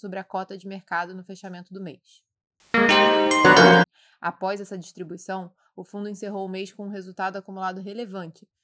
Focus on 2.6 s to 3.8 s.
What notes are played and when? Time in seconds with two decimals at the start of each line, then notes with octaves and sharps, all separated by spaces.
2.74 G#3 A#3
2.89 D#4 G4 C5
3.31 C6
3.45 F#3 B3 D4
3.57 F3 A3 A#3 C#4 F#5 G6